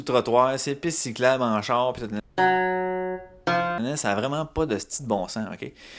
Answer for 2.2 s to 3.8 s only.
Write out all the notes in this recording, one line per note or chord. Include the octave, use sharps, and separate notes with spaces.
F#3
F3